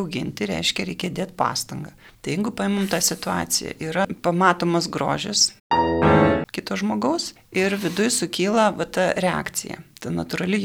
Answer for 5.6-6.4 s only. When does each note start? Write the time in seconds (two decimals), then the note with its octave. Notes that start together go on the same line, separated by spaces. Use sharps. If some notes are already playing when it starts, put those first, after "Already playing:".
5.71 E2 A#5
6.02 D#2 G#2 A3 C#4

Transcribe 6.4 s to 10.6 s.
kito žmogaus ir viduje sukyla va, ta reakcija. Ta natūrali